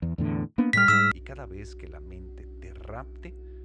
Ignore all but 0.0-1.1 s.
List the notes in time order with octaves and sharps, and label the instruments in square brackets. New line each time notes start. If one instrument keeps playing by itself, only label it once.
[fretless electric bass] E2
E2 A2 D3
A#3 B3 D4
[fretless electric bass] A2 G3 [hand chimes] F6 B6
[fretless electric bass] G#2 G3 [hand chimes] E6 B6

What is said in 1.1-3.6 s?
Y cada vez que la mente te rapte,